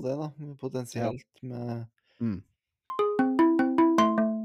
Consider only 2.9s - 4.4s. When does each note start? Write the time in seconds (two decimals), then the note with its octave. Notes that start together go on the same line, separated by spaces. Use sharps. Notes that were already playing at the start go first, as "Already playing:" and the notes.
Already playing: C6
2.99 G#4
3.19 C4
3.39 E4
3.59 C4
3.78 E4
3.98 A3 C6
4.18 A3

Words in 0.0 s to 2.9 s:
det, da. Potensielt med Mm.